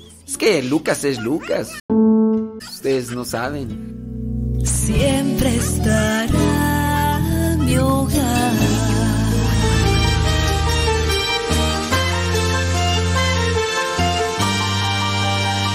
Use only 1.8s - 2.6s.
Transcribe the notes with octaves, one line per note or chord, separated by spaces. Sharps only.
A3